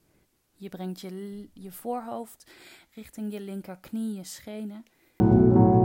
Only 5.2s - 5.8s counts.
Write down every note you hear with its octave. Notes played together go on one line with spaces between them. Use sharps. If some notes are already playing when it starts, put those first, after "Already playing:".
Already playing: B1 A2 F#3 F#5
B1
A2 F#3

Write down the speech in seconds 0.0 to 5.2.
Je brengt je, je voorhoofd richting je linkerknie, je schenen.